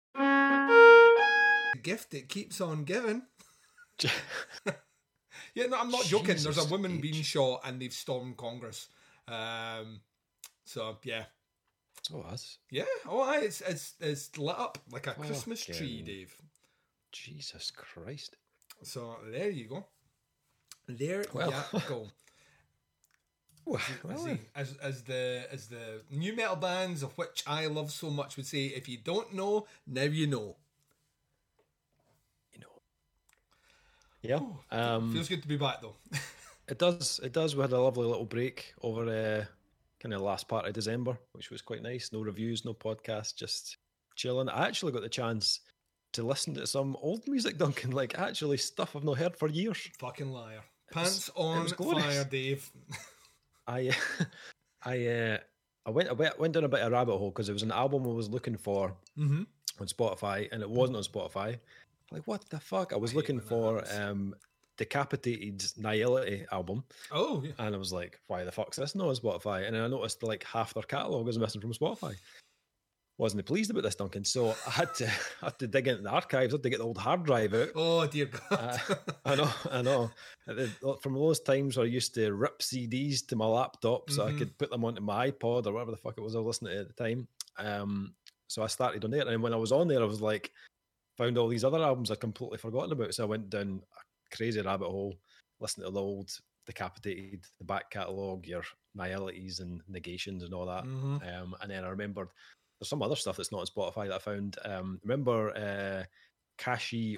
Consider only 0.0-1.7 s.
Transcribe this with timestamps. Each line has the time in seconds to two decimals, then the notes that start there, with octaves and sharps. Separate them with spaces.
0.16 C#4
0.67 A#4
1.18 G#5